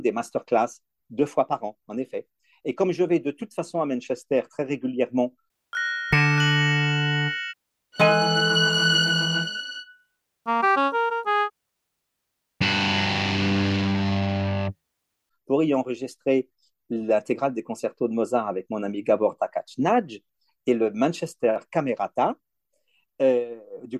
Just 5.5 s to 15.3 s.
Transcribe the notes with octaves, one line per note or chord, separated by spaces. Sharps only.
F6 F#6 A#6
D3 A#6 C#7 E7
F#6 F#7
E3 G#3 A4 G#5 F#6
A#3
G4
C#4
A#4
A#4
G#4
G2 F#4